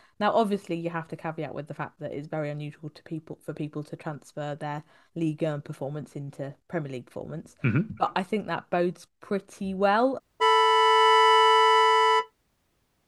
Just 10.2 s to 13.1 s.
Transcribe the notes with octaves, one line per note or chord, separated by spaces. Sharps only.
A4 B5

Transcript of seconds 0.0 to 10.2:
Now, obviously, you have to caveat with the fact that it's very unusual to people for people to transfer their Ligue 1 performance into Premier League performance. Mm-hmm. But I think that bodes pretty well.